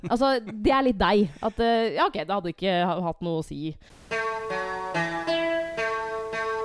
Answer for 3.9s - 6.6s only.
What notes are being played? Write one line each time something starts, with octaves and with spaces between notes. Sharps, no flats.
A3
F#3
E3
E4
A3
A3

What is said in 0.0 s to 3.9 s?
Altså, Det er litt deg. At eh, Ja, ok, det hadde ikke hatt noe å si.